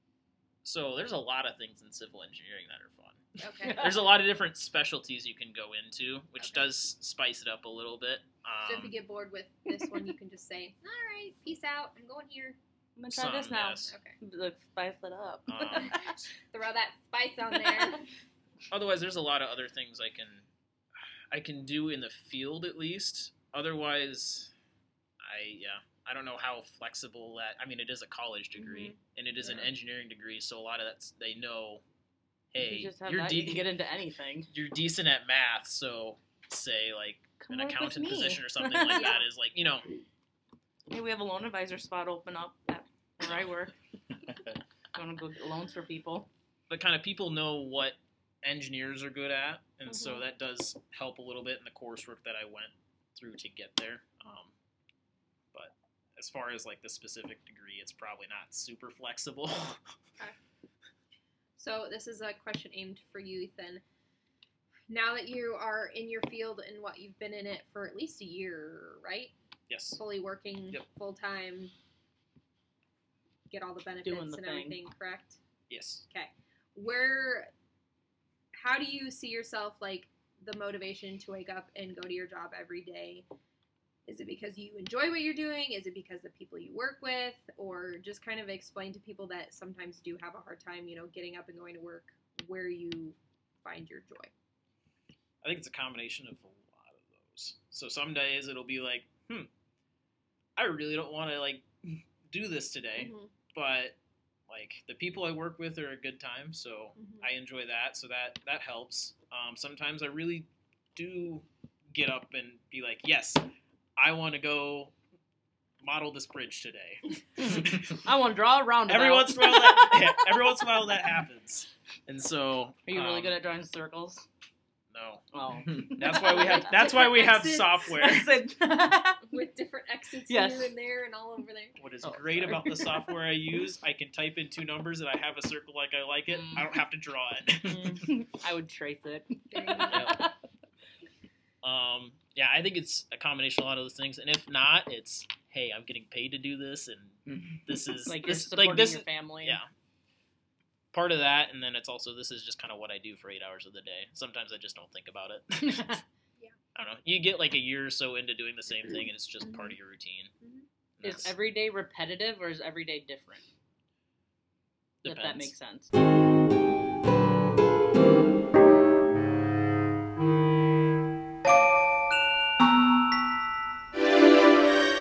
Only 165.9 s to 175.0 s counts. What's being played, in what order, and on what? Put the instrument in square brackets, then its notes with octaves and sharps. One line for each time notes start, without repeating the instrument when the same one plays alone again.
[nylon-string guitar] D#3 C4 F#4 G#4
G4 G5 G#5
A#2 D3 F#3 B4
F4 G#4 A4 B4
D#3 E3 G3 A#3 C4 C#4
[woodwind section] A3 E4 C#5 [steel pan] D#4 G4
[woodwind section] G#2 C#3
D#3 E4
[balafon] C#5 F5 D6 [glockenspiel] A5 D7
[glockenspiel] F#6 E7 F7
[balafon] B3 A#5 C#6 [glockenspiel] E6
[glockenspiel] B6
[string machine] D4 E4 F4 G4 B4 D5
C#5 G6 A#6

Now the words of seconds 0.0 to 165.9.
So there's a lot of things in civil engineering that are fun. Okay. There's a lot of different specialties you can go into, which Okay. does spice it up a little bit. so if Um, you get bored with this one, you can just say, "All right, peace out. I'm going here." I'm gonna try this now. yes. Okay. Like spice it up. Um, Throw that spice on there. Otherwise there's a lot of other things i can i can do in the field at least otherwise i yeah i don't know how flexible that i mean it is a college degree and it is an Mm-hmm. Engineering degree so a lot of that's they know hey you just have you're, that, de- you get into anything. you're decent at math so say like Come an work accountant position or something like that is like you know Hey, we have a loan advisor spot open up at where I work. I want to go get loans for people. but kind of people know what engineers are good at, and so Mhm. that does help a little bit in the coursework that I went through to get there. Um, but as far as like the specific degree, it's probably not super flexible. Okay. So this is a question aimed for you, Ethan. Now that you are in your field and what you've been in it for at least a year, right? yes. Fully working Yep. full time, get all the benefits Doing the and thing. everything, correct? Yes. Okay. Where, how do you see yourself like the motivation to wake up and go to your job every day? Is it because you enjoy what you're doing? Is it because the people you work with? Or just kind of explain to people that sometimes do have a hard time, you know, getting up and going to work where you find your joy? I think it's a combination of a lot of those. So some days it'll be like, hmm, I really don't want to like do this today, Mhm, but like the people I work with are a good time, so mhm. I enjoy that, so that that helps. Um, sometimes I really do get up and be like, yes, I want to go model this bridge today. I want to draw a roundabout. every once in a while, that, yeah, every once in a while that happens, and so Are you really um, good at drawing circles? No, Oh. that's why we have that's why we have software. With different exits Yes. here and there and all over there. What is Oh, great sorry. about the software I use, I can type in two numbers and I have a circle like I like it. I don't have to draw it. Mm, I would trace it. There you go. Yeah. Um, yeah, I think it's a combination of a lot of those things, and if not, it's hey, I'm getting paid to do this, and this is like you're this supporting like this your family. yeah. Part of that, and then it's also this is just kind of what I do for eight hours of the day. Sometimes I just don't think about it. I don't know. You get like a year or so into doing the same thing, and it's just part of your routine. Mhm. Is every day repetitive or is every day different? If that makes sense.